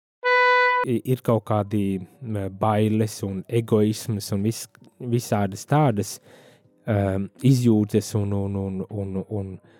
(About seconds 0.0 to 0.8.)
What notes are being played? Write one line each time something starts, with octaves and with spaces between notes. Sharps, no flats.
B4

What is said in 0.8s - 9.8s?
ir kaut kādi bailes un egoisms un vis, visādas tādas um, izjūtas un, un, un, un, un